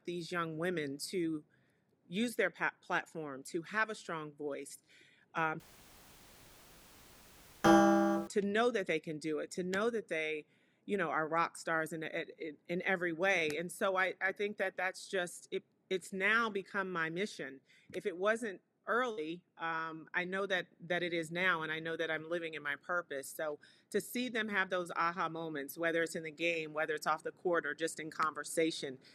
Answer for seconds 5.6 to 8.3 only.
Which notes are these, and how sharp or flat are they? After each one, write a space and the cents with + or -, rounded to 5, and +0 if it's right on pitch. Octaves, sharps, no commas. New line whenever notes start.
E3 +0 G3 +40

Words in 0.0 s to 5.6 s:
these young women to use their platform, to have a strong voice, um,